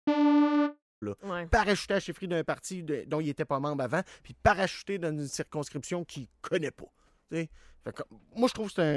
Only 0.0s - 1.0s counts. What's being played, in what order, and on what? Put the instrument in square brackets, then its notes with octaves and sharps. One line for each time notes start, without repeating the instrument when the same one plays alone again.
[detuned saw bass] D4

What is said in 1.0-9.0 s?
Là. Ouais. Parachuter à la chefferie d'un parti de- dont il était pas membre avant, puis parachuter dans une circonscription qu'il connaît pas. que, moi, je trouve que c'est